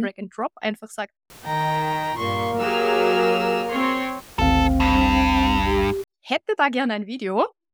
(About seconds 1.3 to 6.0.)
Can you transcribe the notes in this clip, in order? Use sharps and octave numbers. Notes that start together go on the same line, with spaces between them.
D#3 G5 A#5
G2 A#2 A#3 C6 C#6
F#3 G4 G#4 A#4 G#5 E6 F6
C4 C#5 C6
G#1 D2 C4 A4 F5
G2
G4